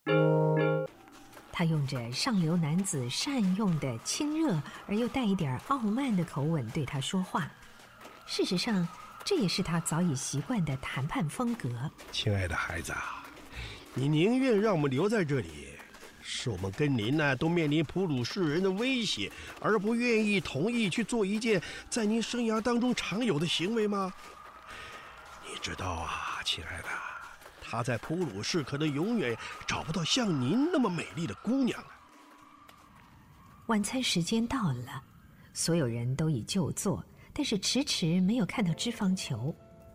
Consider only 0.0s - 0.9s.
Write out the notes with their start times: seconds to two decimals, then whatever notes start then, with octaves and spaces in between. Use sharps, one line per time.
0.07 D#3 D#4 G#4 C5
0.57 D#4 G#4 C5